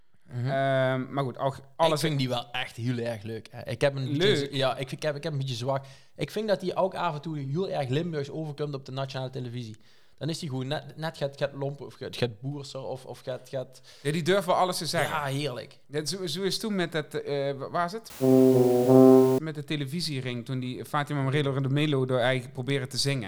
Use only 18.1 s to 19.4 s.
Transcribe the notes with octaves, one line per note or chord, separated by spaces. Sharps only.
C3
B2
C3